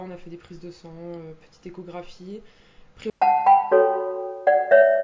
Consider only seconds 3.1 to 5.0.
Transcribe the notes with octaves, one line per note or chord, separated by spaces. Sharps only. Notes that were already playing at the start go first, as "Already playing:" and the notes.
F#5 A5
G5 B5
F#4 A4 C#5
D5 F#5
C#5 E5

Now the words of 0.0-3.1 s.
on a fait des prises de sang petite échographie pris